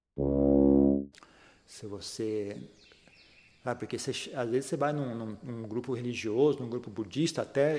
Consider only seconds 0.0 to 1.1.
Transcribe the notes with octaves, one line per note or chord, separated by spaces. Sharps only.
C#2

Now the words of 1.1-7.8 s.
Se você Sabe? Porque você, às vezes você vai num, num, num, grupo religioso, num grupo budista até,